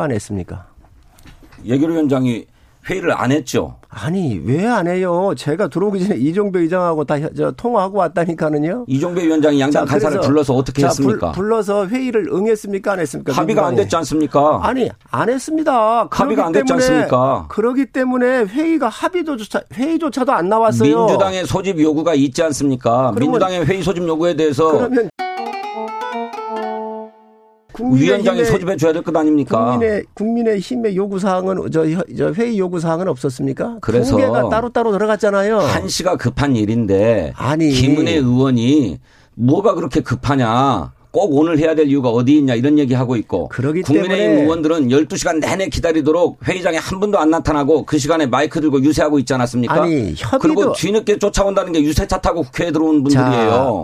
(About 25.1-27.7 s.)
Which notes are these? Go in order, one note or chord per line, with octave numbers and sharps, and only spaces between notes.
F#4
A#3 G4
G#4
G4
G#4
A3
A4
B4
A#3 A#4
G#4
A4
A3
F4
F#4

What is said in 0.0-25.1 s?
안 했습니까? 예결위원장이 회의를 안 했죠. 아니 왜 안 해요? 제가 들어오기 전에 이종배 의장하고 다 저, 통화하고 왔다니까는요. 이종배 위원장이 양당 자, 간사를 불러서 어떻게 자, 했습니까? 불, 러서 회의를 응했습니까? 안 했습니까? 합의가 민주당이. 안 됐지 않습니까? 아니 안 했습니다. 합의가 안 됐지 않습니까? 그러기 때문에 회의가 합의도조차 회의조차도 안 나왔어요. 민주당의 소집 요구가 있지 않습니까? 민주당의 회의 소집 요구에 대해서